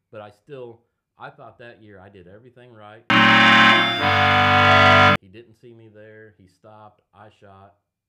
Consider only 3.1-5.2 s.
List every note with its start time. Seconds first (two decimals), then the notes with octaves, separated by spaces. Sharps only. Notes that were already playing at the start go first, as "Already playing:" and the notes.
Already playing: A#2 F#3 A3 C4 D#4
3.29 F5
3.98 G2 D3 G3 B3
4.67 E5